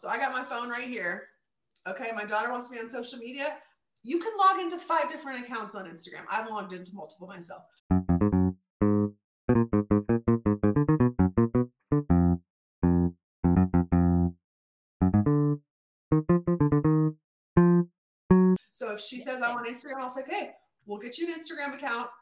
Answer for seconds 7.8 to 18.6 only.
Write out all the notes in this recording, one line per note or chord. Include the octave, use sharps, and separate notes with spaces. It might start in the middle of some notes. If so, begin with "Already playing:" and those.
F#2
F2
G#2
F#2
G#2
B2
A#2
G#2
G#2
A#2
A#2
G#2
G#2
D3
D#3
B2
F#2
A#2
B2
D3
F2
F2
F2
F#2
F2
F2
F#2
G#2
D3
D#3
F3
F3
D3
D3
D#3
F3
F#3